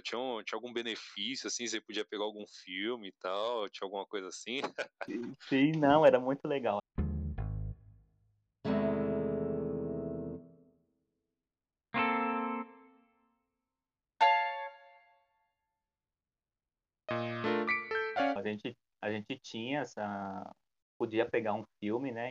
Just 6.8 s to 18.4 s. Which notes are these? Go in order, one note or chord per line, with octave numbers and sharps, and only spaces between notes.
D#2 D3 F3 G#3
G#1
E2 C3 D#3 E3 G#3 A3
A#3 C4 F4 A4
C#5 F5 A5
A#2 D#5
A3 D4 F4 A#4
D6 B6 C#7 D7
A4 G6
C#4 C#5 D5 F5 F#5